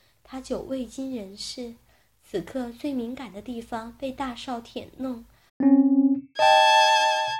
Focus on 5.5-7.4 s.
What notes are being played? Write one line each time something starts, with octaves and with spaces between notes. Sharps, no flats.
C4 C#4
D#5 G5 A5 G#6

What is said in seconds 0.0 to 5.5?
他久未经人事，此刻最敏感的地方被大少舔弄，